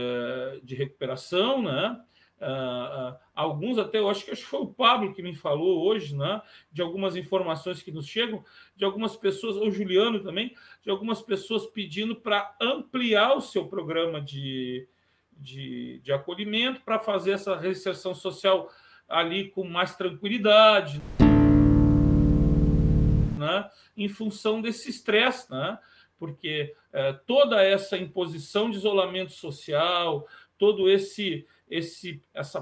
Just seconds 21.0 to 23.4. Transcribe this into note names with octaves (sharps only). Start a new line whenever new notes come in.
D1 A1 A3 D4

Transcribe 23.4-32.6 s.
né, em função desse estresse, né, porque uh, toda essa imposição de isolamento social, todo esse esse essa